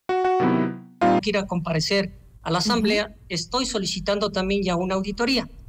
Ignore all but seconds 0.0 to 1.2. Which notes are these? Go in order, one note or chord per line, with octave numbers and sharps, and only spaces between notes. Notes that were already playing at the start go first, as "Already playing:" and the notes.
F#4 F#5
F#4 F#5
C3 D#3 F#3 B3 E4
A#2 G3 C4 D#4 F4 F5